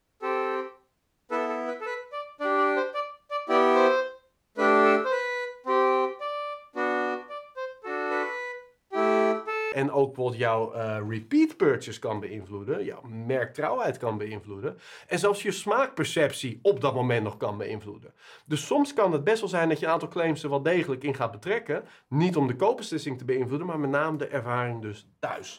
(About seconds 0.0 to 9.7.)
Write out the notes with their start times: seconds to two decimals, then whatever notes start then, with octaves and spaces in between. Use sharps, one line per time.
0.22 C4 G4 A4
1.31 B3 E4 A4 B4
1.49 A4
1.68 B4
1.81 A4
1.86 B4
2.12 D5
2.40 D4 D5
2.45 G4
2.58 D5
2.77 C5
2.94 D5
3.31 D5
3.49 B3 E4 G4 D5
3.75 C5
4.58 A3 D4 G4 B4
4.84 A4
5.05 C5
5.11 B4
5.66 C4 G4
6.20 D5
6.75 B3 D4 F#4
7.30 D5
7.57 C5
7.83 D4 F#4 A4
8.11 B4
8.92 A3 E4 G4
9.47 A4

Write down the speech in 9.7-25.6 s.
En ook wat jouw uh, repeat purchase kan beïnvloeden. Jouw merktrouwheid kan beïnvloeden. En zelfs je smaakperceptie op dat moment nog kan beïnvloeden. Dus soms kan het best wel zijn dat je een aantal claims er wel degelijk in gaat betrekken. Niet om de koopbeslissing te beïnvloeden, maar met name de ervaring dus thuis.